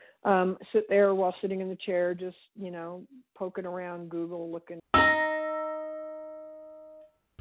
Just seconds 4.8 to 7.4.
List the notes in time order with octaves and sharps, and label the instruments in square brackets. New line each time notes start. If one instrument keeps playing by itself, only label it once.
[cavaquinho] D#4 A#5 [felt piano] E6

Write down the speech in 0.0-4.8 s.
Um, sit there while sitting in the chair, just you know, poking around Google, looking